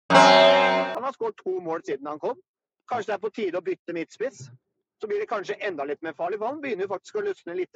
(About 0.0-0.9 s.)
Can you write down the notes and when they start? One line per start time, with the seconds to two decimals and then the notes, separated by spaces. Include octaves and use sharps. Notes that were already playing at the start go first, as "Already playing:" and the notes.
0.10 F#2 C4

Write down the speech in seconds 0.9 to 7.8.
Han har skåret to mål siden han kom. Kanskje det er på tide å bytte midtspiss. Så blir det kanskje enda litt mer farlig, for han begynner faktisk å løsne litt